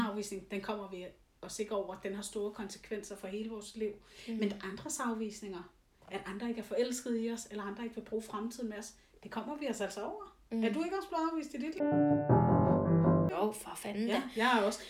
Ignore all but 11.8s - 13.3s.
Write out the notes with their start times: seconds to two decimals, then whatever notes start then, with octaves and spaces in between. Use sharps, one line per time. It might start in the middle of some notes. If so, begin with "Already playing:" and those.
Already playing: D4
11.92 D3
12.10 D3
12.29 E1
12.48 G1
12.66 G1
12.85 E3
13.04 G1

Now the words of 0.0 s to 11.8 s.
afvisning, den kommer vi os ikke over, den har store konsekvenser for hele vores liv. Mm. Men andres afvisninger, at andre ikke er forelsket i os, eller andre ikke vil bruge fremtiden med os, det kommer vi os altså over. Mm. Er du ikke også blevet afvist i dit liv?